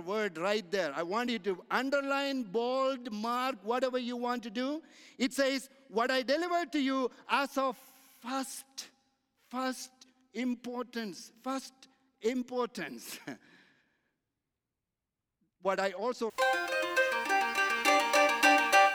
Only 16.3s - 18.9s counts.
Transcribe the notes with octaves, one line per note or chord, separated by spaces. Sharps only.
C5 G5
F4
C5 D#5
F4
C5 D#5
A#3
D4 G4
A#3
D4 G4
A#3
D4 G4 D5
A#3
D4 G4 D5
A#3
D4 G4 D5
A#3
D4 G4 D5